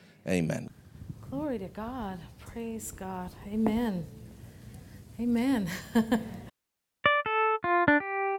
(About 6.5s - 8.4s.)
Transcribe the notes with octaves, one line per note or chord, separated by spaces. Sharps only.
D5
A4
F4
D4
G4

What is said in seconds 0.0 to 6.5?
Amen. Glory to God. Praise God. Amen. Amen.